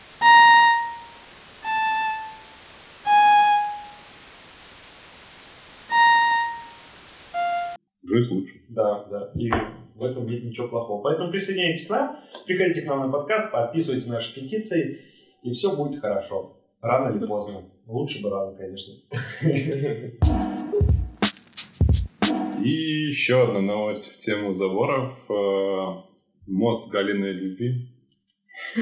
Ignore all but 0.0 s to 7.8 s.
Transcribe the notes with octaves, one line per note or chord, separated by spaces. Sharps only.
A#5
A5
G#5
A#5
F5